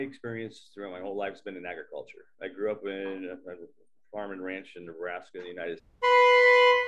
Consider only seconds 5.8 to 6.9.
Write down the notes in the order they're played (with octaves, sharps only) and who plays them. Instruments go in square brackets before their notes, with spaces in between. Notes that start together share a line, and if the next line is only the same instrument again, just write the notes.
[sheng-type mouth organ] B4 B5 C6